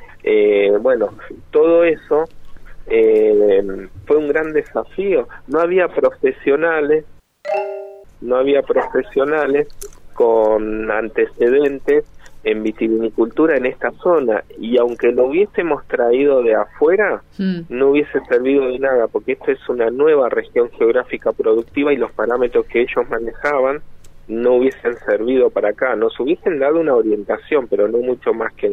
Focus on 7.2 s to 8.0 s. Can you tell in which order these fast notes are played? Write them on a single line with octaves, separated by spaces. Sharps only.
D5 D#5 G5 G4 G#5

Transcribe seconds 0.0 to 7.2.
Eh, bueno, todo eso eh, fue un gran desafío. No había profesionales,